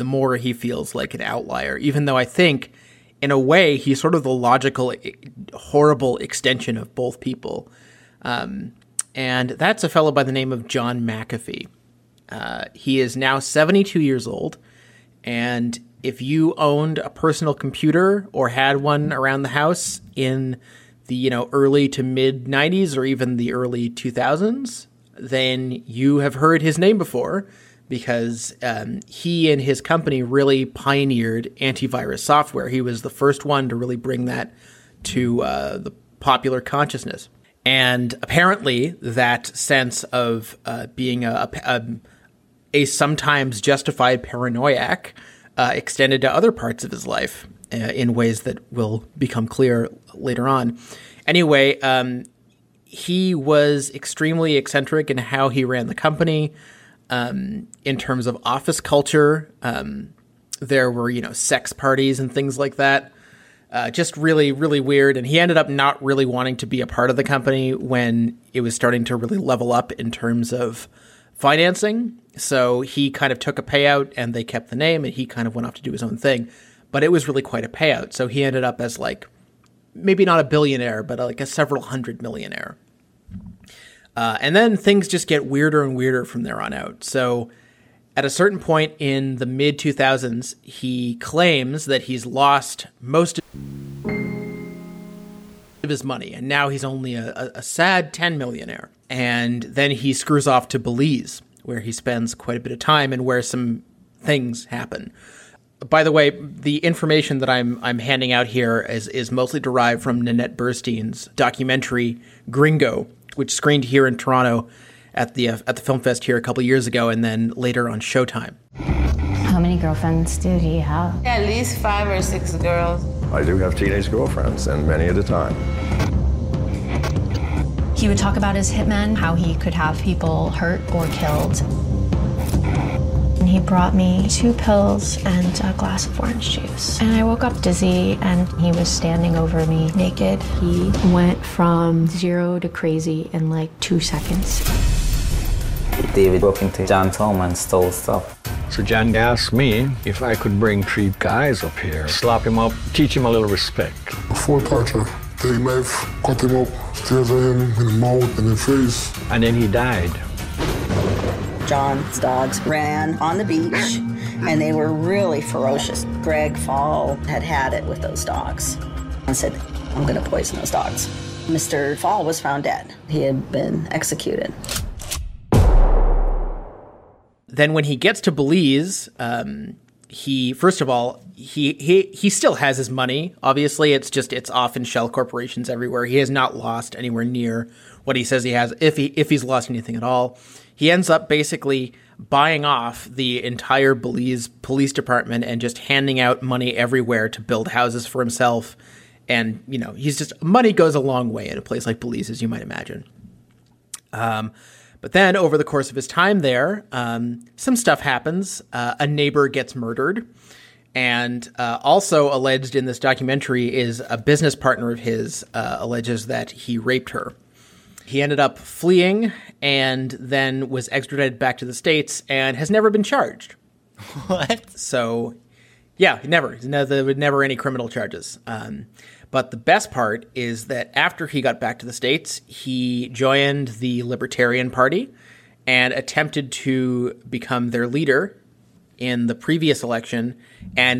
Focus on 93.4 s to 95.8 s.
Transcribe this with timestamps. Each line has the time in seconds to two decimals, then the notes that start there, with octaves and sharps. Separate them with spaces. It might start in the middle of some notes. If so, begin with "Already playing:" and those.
93.54 C#2
94.05 C3 F3 G#3 D4 C7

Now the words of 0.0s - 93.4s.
more he feels like an outlier, even though I think, in a way, he's sort of the logical, horrible extension of both people. Um, and that's a fellow by the name of John McAfee. Uh, he is now 72 years old, and if you owned a personal computer or had one around the house in the you know early to mid 90s or even the early 2000s, then you have heard his name before because um, he and his company really pioneered antivirus software. He was the first one to really bring that to uh, the popular consciousness. And apparently, that sense of uh, being a, a, a, sometimes justified paranoiac uh, extended to other parts of his life uh, in ways that will become clear later on. Anyway, um, he was extremely eccentric in how he ran the company. Um, in terms of office culture, um, there were you know sex parties and things like that. Uh, just really, really weird. And he ended up not really wanting to be a part of the company when it was starting to really level up in terms of financing. So he kind of took a payout and they kept the name and he kind of went off to do his own thing but it was really quite a payout. So he ended up as like maybe not a billionaire, but like a several hundred millionaire. Uh, and then things just get weirder and weirder from there on out. So at a certain point in the mid 2000s, he claims that he's lost most